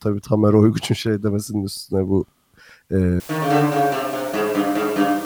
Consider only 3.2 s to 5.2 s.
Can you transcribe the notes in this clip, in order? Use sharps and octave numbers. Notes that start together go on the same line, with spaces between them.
D#3
C#3
D3
C#3
C3
C3
G#2
G2
G#2
G2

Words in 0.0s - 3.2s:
Tabii Tamer Oyguç'un şey demesinin üstüne bu e,